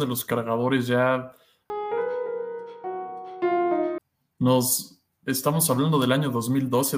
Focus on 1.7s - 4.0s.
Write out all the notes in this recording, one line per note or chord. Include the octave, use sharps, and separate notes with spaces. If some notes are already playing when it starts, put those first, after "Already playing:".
Already playing: G#4
A#4
B4
A#4
F#4
F4
D#4